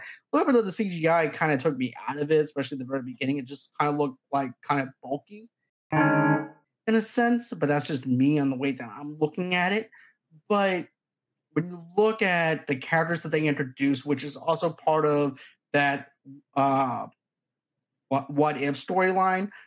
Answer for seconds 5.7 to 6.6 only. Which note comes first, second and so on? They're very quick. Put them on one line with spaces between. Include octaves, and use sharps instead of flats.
D#3 D3 C#4 G#3